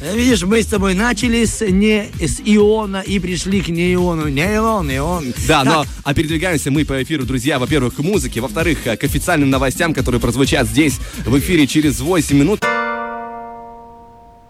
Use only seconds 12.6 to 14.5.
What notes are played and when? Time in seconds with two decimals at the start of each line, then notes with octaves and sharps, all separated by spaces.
12.62 A#3 B4 D5 F5